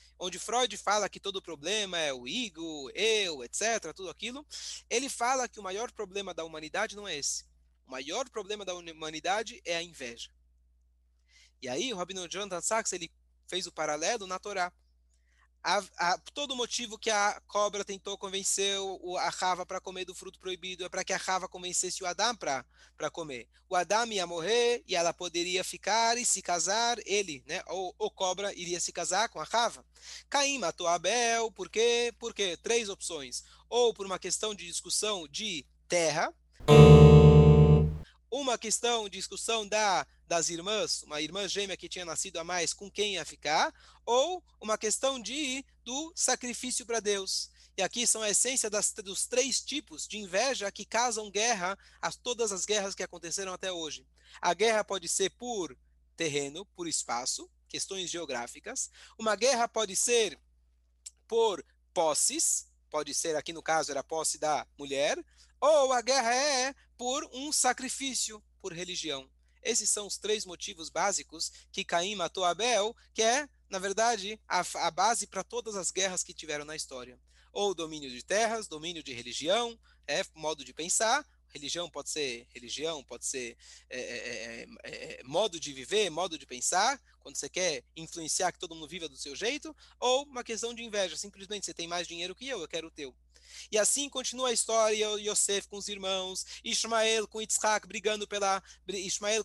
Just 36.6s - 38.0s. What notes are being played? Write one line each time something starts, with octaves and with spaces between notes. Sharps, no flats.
D#2 A2 D3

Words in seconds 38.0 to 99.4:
uma questão de discussão da, das irmãs, uma irmã gêmea que tinha nascido a mais, com quem ia ficar, ou uma questão de do sacrifício para Deus. E aqui são a essência das, dos três tipos de inveja que causam guerra a todas as guerras que aconteceram até hoje. A guerra pode ser por terreno, por espaço, questões geográficas. Uma guerra pode ser por posses, pode ser aqui no caso era posse da mulher, ou a guerra é por um sacrifício, por religião. Esses são os três motivos básicos que Caim matou Abel, que é, na verdade, a, a base para todas as guerras que tiveram na história. Ou domínio de terras, domínio de religião, é modo de pensar, religião pode ser religião, pode ser é é, é, é, é, modo de viver, modo de pensar, quando você quer influenciar que todo mundo viva do seu jeito, ou uma questão de inveja, simplesmente você tem mais dinheiro que eu, eu quero o teu. E assim continua a história, Yosef com os irmãos, Ismael com Yitzhak brigando pela Ismael